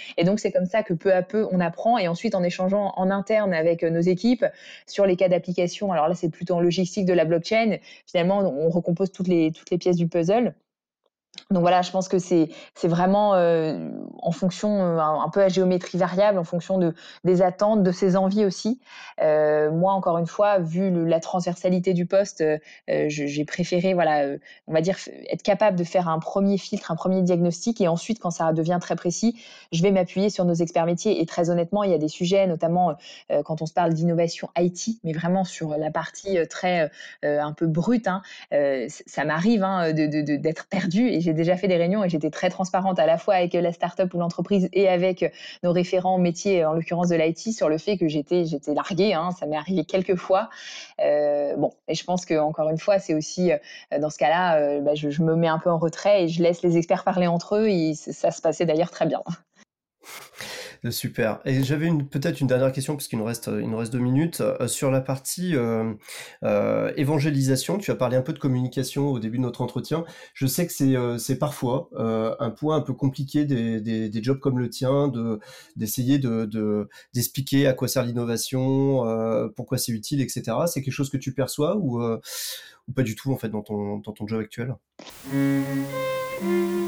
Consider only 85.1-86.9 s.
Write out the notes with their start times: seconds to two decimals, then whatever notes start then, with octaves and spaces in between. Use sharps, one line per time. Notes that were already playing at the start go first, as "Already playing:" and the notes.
85.26 C#3 C#4
85.91 C5
86.40 G3 F4